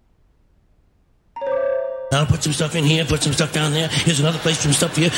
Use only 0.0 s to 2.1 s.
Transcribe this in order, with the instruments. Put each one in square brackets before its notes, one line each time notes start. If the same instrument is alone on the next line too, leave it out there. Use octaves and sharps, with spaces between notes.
[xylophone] A#5
C#5
C5
D6
E5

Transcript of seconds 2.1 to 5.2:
I'll put some stuff in here, put some stuff down there. Here's another place some stuff here.